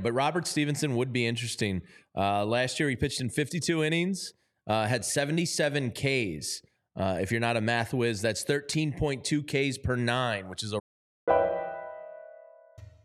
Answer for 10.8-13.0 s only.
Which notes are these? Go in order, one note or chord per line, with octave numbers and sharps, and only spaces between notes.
B4 C#5 D#5 E5 G5 B5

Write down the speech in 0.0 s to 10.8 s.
But Robert Stephenson would be interesting. Uh, last year, he pitched in 52 innings, uh, had 77 Ks. Uh, if you're not a math whiz, that's 13.2 Ks per nine, which is a